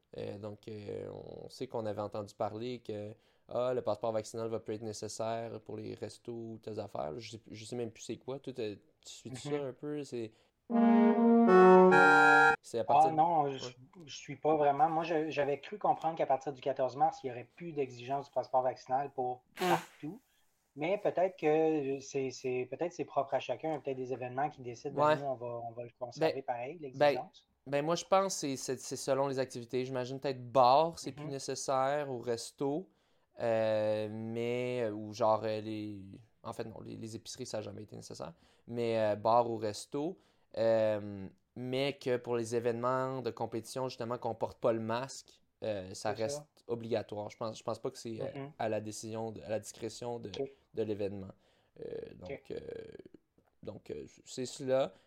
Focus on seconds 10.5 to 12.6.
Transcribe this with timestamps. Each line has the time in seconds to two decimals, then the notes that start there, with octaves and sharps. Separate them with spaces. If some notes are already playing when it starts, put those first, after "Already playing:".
10.71 G#3 A#3
11.13 A#3
11.47 F#3 F#4 A4
11.91 D3 A#4 G5 G#5